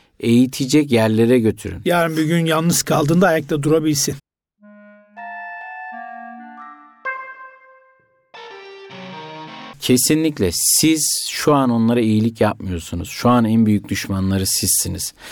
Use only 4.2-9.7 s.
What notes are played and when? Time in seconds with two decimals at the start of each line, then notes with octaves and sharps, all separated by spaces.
4.60 G#3
5.17 F5 A5 A#5 A#6
5.61 F#5
5.92 A#3
6.39 D4
6.57 D6 E6 A#6
7.05 C5
8.35 A#4 A5
8.51 G4
8.90 C3 F#3
9.11 D#3
9.48 A3 C4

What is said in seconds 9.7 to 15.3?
Kesinlikle siz şu an onlara iyilik yapmıyorsunuz. Şu an en büyük düşmanları sizsiniz.